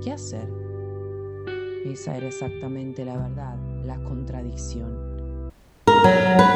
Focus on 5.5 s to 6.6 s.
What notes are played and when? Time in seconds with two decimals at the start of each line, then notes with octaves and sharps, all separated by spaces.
5.87 A#4
6.04 F#3
6.39 B4